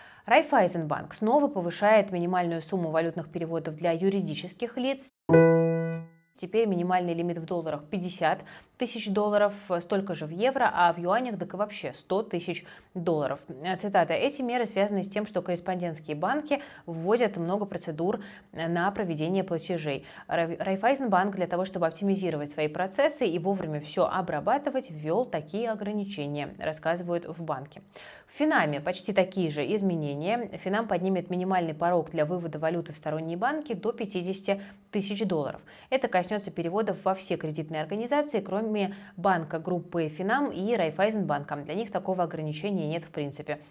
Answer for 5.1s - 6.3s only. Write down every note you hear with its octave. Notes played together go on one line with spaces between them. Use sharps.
E3 B4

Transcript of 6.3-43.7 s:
Теперь минимальный лимит в долларах 50 тысяч долларов, столько же в евро, а в юанях так и вообще 100 тысяч долларов. Цитата. Эти меры связаны с тем, что корреспондентские банки вводят много процедур на проведение платежей. Райфайзенбанк для того, чтобы оптимизировать свои процессы и вовремя все обрабатывать, ввел такие ограничения, рассказывают в банке. В Финаме почти такие же изменения. Финам поднимет минимальный порог для вывода валюты в сторонние банки до 50 тысяч долларов. Это коснется переводов во все кредитные организации, кроме банка группы Финам и Райфайзенбанка. Для них такого ограничения нет в принципе.